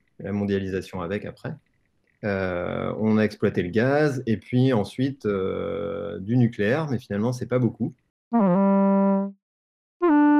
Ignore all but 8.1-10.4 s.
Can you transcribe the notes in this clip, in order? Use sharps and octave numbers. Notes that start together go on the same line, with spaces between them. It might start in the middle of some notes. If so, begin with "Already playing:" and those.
A#3
G3
F3
G3
F4
D4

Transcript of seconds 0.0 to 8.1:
La mondialisation avec après. on a exploité le gaz et puis ensuite du nucléaire, mais finalement, c'est pas beaucoup